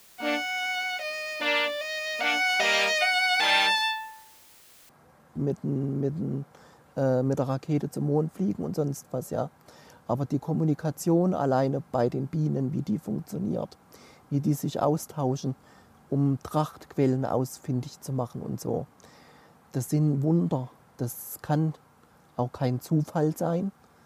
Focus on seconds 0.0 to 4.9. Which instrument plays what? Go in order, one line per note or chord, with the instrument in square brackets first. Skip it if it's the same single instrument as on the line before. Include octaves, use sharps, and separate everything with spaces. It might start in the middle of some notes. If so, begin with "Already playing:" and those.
[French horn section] A#3 D4 [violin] F#5
[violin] D#5
[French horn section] A#3 D4 [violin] D5
[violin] D#5
[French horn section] A#3 D4 [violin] F#5
[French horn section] G3 A#3 [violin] D#5
[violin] F#5
[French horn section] D#3 G3 [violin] A5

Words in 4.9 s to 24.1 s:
mit, mit, äh, mit der Rakete zum Mond fliegen und sonst was, ja. Aber die Kommunikation alleine bei den Bienen, wie die funktioniert, wie die sich austauschen, um Trachtquellen ausfindig zu machen und so. Das sind Wunder. Das kann auch kein Zufall sein.